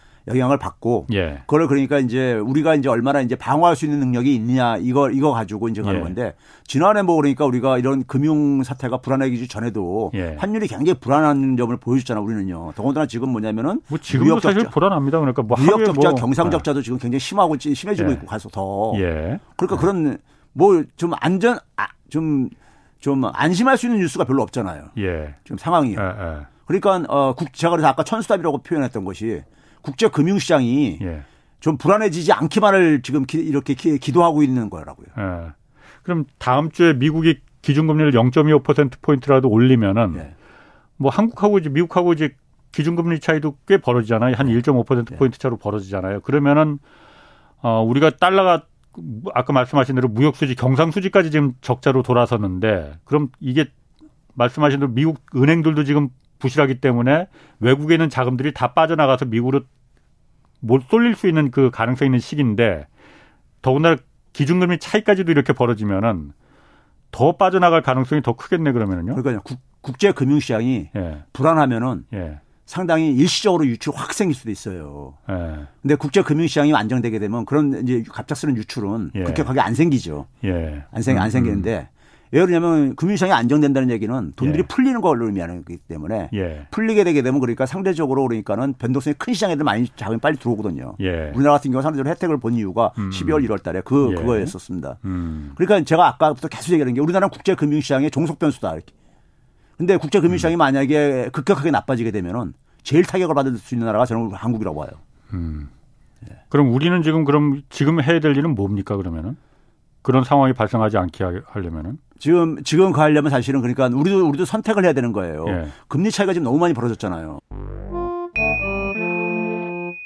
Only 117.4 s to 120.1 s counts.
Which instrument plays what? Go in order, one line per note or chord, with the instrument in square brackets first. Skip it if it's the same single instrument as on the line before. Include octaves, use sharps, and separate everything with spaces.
[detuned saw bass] G1
[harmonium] F4
[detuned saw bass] G#1 [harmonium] D3 A3 [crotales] D#7
[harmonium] G3 D5
[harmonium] F3 [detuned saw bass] A3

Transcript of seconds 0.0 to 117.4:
영향을 받고 예. 그걸 그러니까 이제 우리가 이제 얼마나 이제 방어할 수 있는 능력이 있느냐 이거 이거 가지고 이제 가는 예. 건데 지난해 뭐 그러니까 우리가 이런 금융 사태가 불안해지기 전에도 예. 환율이 굉장히 불안한 점을 보여줬잖아 우리는요. 더군다나 지금 뭐냐면은 뭐 지금도 사실 불안합니다. 그러니까 뭐 무역 적자, 뭐. 경상 적자도 지금 굉장히 심하고 심해지고 예. 있고 가서 더 예. 그러니까 그런 뭐 좀 안전 아, 좀좀 안심할 수 있는 뉴스가 별로 없잖아요. 예. 지금 상황이요. 그러니까 어 국 제가 그래서 아까 천수답이라고 표현했던 것이 국제 금융 시장이 예. 좀 불안해지지 않기만을 지금 이렇게 기 도하고 있는 거라고요. 예. 그럼 다음 주에 미국이 기준금리를 0.25% 포인트라도 올리면은 예. 뭐 한국하고 이제 미국하고 이제 기준금리 차이도 꽤 벌어지잖아요. 한 1.5% 포인트 차로 벌어지잖아요. 그러면은 어 우리가 달러가 아까 말씀하신 대로 무역 수지 경상 수지까지 지금 적자로 돌아섰는데 그럼 이게 말씀하신 대로 미국 은행들도 지금 부실하기 때문에 외국에 있는 자금들이 다 빠져나가서 미국으로 못 쏠릴 수 있는 그 가능성이 있는 시기인데 더군다나 기준금리 차이까지도 이렇게 벌어지면은 더 빠져나갈 가능성이 더 크겠네 그러면은요. 그러니까요. 국, 제 금융 시장이 예. 불안하면은 예. 상당히 일시적으로 유출 확 생길 수도 있어요. 예. 근데 국제 금융 시장이 안정되게 되면 그런 이제 갑작스러운 유출은 예. 그렇게 거기 안 생기죠. 예. 안 생, 안 음, 생기는데 왜 그러냐면 금융시장이 안정된다는 얘기는 돈들이 예. 풀리는 걸로 의미하는 거기 때문에 예. 풀리게 되게 되면 그러니까 상대적으로 그러니까는 변동성이 큰 시장에들 많이 자금이 빨리 들어오거든요. 예. 우리나라 같은 경우 상대적으로 혜택을 본 이유가 음. 12월 1월 달에 그, 예. 그거였었습니다. 음. 그러니까 제가 아까부터 계속 얘기하는 게 우리나라는 국제 금융 시장의 종속 변수다. 이렇게. 근데 국제 금융 시장이 음. 만약에 급격하게 나빠지게 되면은 제일 타격을 받을 수 있는 나라가 저는 한국이라고 봐요. 음. 예. 그럼 우리는 지금 그럼 지금 해야 될 일은 뭡니까 그러면은? 그런 상황이 발생하지 않게 하려면은 지금 지금 가려면 사실은 그러니까 우리도 우리도 선택을 해야 되는 거예요. 예. 금리 차이가 지금 너무 많이 벌어졌잖아요.